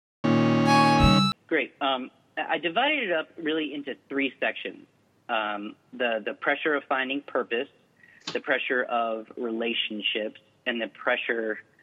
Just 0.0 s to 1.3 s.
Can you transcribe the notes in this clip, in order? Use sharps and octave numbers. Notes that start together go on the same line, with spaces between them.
A#2 D#3 C#4
G#5 C#6
C#3 G3 E6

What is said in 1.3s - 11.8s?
great um, i divided it up really into three sections um, the the pressure of finding purpose the pressure of relationships and the pressure